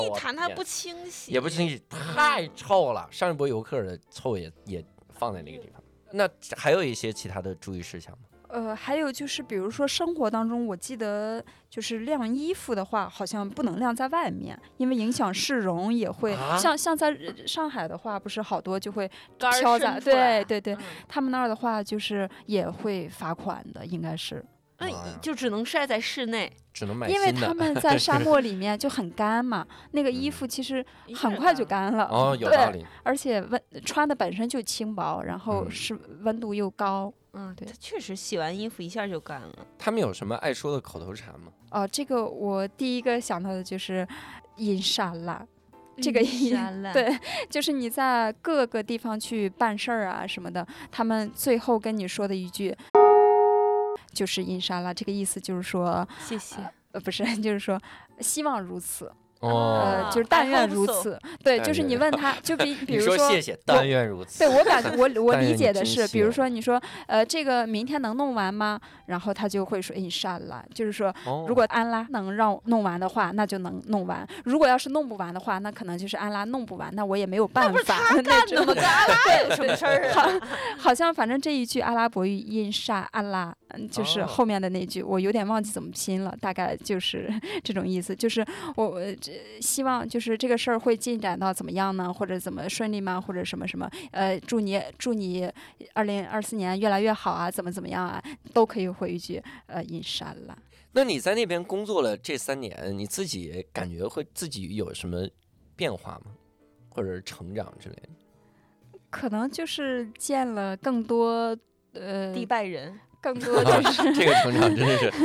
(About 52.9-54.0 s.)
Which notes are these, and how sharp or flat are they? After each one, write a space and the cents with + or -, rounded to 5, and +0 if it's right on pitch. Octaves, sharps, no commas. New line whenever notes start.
G#4 +0 F#5 -35 A#5 -10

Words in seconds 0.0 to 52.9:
地毯它不清洗，也不清洗，太臭了。上一波游客的臭也也放在那个地方。那还有一些其他的注意事项吗？呃，还有就是，比如说生活当中，我记得就是晾衣服的话，好像不能晾在外面，因为影响市容，也会、啊像像在呃上海的话，不是好多就会杆儿飘在，伸出来对对对，嗯他们那儿的话就是也会罚款的，应该是，那就只能晒在室内，只能买因为他们 在沙漠里面就很干嘛，那个衣服其实很快就干了，哦，有对道理。而且温穿的本身就轻薄，然后嗯是温度又高。嗯，对它确实洗完衣服一下就干了。他们有什么爱说的口头禅吗？哦，这个我第一个想到的就是阴沙拉，这个阴沙拉对，就是你在各个地方去办事儿啊什么的，他们最后跟你说的一句